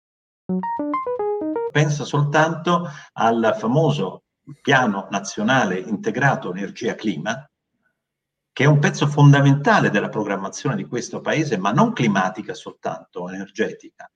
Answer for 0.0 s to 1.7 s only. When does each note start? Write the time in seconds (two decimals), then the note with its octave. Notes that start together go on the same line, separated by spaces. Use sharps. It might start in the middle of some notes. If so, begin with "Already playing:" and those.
0.49 F#3
0.63 A#5
0.79 D4
0.94 C6
1.07 B4
1.19 G#4
1.41 D#4
1.56 A#4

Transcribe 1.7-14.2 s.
Pensa soltanto al famoso piano nazionale integrato energia-clima, che è un pezzo fondamentale della programmazione di questo paese, ma non climatica soltanto, energetica,